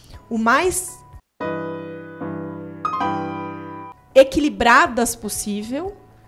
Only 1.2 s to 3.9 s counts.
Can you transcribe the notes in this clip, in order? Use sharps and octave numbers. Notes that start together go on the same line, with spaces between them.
G2 E3 B4 D#5
G2 E3
D#6
C6
G2 E3 G5 B5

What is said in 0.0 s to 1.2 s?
o mais